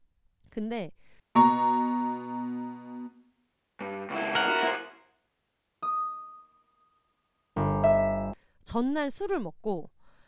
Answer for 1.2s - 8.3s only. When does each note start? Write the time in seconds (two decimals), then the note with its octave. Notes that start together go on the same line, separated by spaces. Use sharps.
1.35 B2 A#5 C#6
3.81 G2
4.10 C#2 E4
4.35 A#4 F#5
4.49 E4 F#4
4.63 E4 C5
5.82 D#6
7.56 G1
7.83 E5